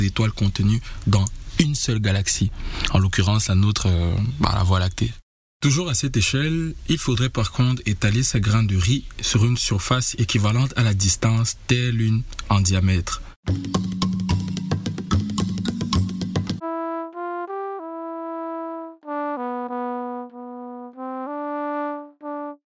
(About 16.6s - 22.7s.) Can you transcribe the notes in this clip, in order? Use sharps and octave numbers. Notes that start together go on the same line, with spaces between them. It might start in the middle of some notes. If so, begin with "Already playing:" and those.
Already playing: E4
F4
G4
E4
D4
B3
B3
B3
C4
D4
D4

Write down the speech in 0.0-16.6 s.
d'étoiles contenues dans une seule galaxie. En l'occurrence, la nôtre, euh, bah, la Voie lactée. Toujours à cette échelle, il faudrait par contre étaler ces grains de riz sur une surface équivalente à la distance telle une en diamètre.